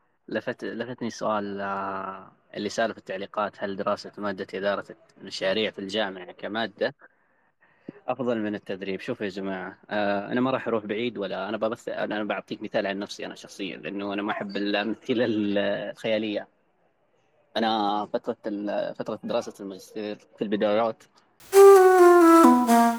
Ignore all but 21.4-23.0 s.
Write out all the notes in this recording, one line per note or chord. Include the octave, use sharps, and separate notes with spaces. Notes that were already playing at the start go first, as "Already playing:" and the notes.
G4
F#4
F4
E4
B3
A#3